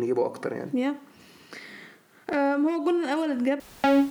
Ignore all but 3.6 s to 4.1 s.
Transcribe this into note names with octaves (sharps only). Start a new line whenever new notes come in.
C#4